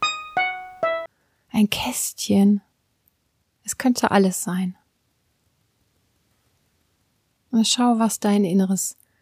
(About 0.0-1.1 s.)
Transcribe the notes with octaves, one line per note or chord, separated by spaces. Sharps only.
D#6
F#5
E5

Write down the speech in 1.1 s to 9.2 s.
ein Kästchen. Es könnte alles sein. Und schau, was dein inneres